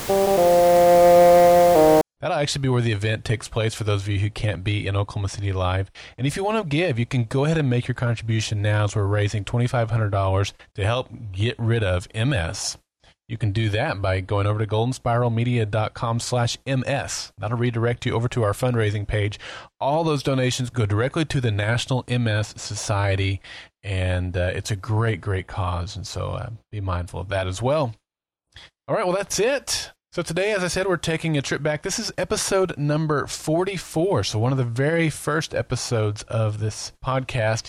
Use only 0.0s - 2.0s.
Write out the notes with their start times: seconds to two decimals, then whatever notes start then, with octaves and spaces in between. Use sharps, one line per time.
0.09 G3
0.27 G3
0.37 F3
1.76 D#3